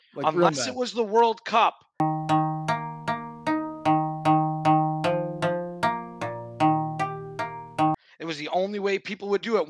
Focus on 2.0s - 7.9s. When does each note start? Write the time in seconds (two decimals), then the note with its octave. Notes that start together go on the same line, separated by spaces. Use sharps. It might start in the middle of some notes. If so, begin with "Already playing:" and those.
Already playing: D#3
2.29 D#3
2.68 A#3
3.08 A#3
3.47 D#4
3.85 D#3
4.25 D#3
4.65 D#3
5.04 F3
5.42 F3
5.83 A#3
6.21 A#2
6.60 D#3
6.99 G4
7.39 A#3
7.78 D#3